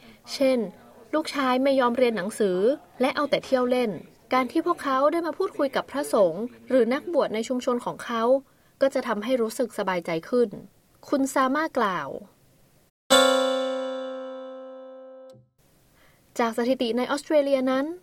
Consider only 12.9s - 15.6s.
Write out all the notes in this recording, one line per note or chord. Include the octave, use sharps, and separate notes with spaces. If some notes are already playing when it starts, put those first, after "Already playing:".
C4 B4 C#5 F5 A5 B5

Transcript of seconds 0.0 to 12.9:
เช่นลูกชายไม่ยอมเรียนหนังสือและเอาแต่เที่ยวเล่นการที่พวกเขาได้มาพูดคุยกับพระสงฆ์หรือนักบวชในชุมชนของเขาก็จะทำให้รู้สึกสบายใจขึ้นคุณซามากล่าว